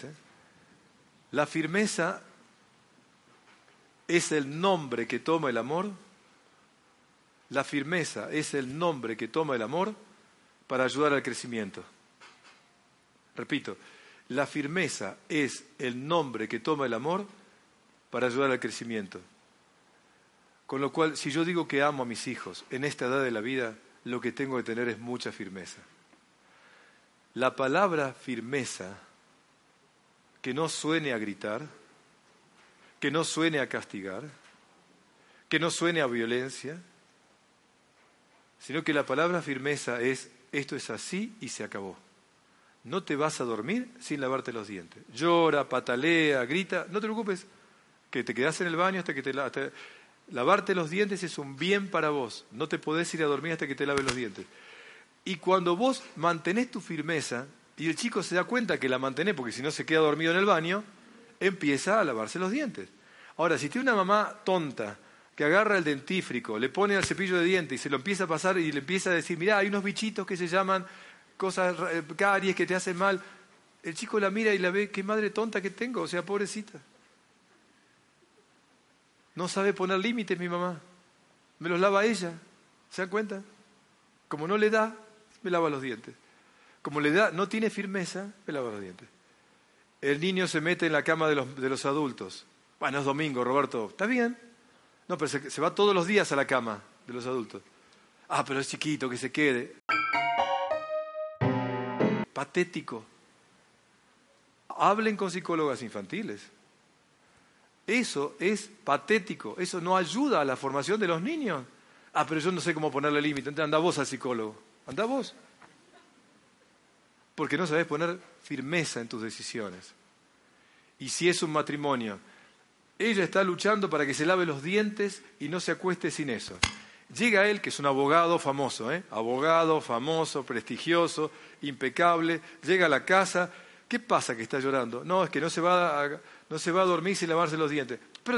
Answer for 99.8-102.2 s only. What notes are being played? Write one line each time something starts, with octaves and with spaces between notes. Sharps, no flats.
E6 G6 C#7 D7
F5 A#5 C7 C#7
C#5 F#5 G5 A#5
D#5
B2 G3 C4
C3 F3 G#3 A3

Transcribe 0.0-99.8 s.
¿eh? La firmeza es el nombre que toma el amor la firmeza es el nombre que toma el amor para ayudar al crecimiento. Repito, la firmeza es el nombre que toma el amor para ayudar al crecimiento. Con lo cual, si yo digo que amo a mis hijos en esta edad de la vida, lo que tengo que tener es mucha firmeza. La palabra firmeza, que no suene a gritar, que no suene a castigar, que no suene a violencia, sino que la palabra firmeza es, esto es así y se acabó. No te vas a dormir sin lavarte los dientes. Llora, patalea, grita, no te preocupes, que te quedas en el baño hasta que te, laves. Lavarte los dientes es un bien para vos. No te podés ir a dormir hasta que te laves los dientes. Y cuando vos mantenés tu firmeza, y el chico se da cuenta que la mantenés, porque si no se queda dormido en el baño, empieza a lavarse los dientes. Ahora, si tiene una mamá tonta, que agarra el dentífrico, le pone al cepillo de dientes y se lo empieza a pasar y le empieza a decir, mirá, hay unos bichitos que se llaman cosas, eh, caries que te hacen mal. El chico la mira y la ve, qué madre tonta que tengo, o sea, pobrecita. No sabe poner límites mi mamá. Me los lava ella. ¿Se dan cuenta? Como no le da, me lava los dientes. Como le da, no tiene firmeza, me lava los dientes. El niño se mete en la cama de los, de los adultos. Bueno, es domingo, Roberto. Está bien, no, pero se, va todos los días a la cama de los adultos. Ah, pero es chiquito, que se quede.